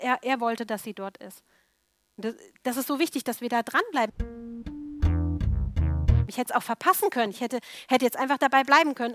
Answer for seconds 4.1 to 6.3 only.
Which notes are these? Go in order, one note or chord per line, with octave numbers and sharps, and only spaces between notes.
A#3
D4
E2 D4
G1 C#2
D#2 C3
D#2 A#2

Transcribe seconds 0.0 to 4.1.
Er, er wollte, dass sie dort ist. Das, ist so wichtig, dass wir da dranbleiben.